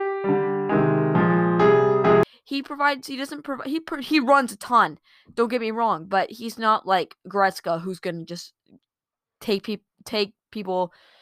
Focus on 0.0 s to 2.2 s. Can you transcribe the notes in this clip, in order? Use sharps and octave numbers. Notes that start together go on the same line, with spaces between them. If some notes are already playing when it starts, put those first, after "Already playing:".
Already playing: G4
D3 G3
C3 D#3 G#3
A#2 F3 G#3
C3 G3 G#4
C3 F3 G#3 G#4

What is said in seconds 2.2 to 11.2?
he provides. He doesn't provide. He he runs a ton. Don't get me wrong, but he's not like Goretzka, who's gonna just take people take people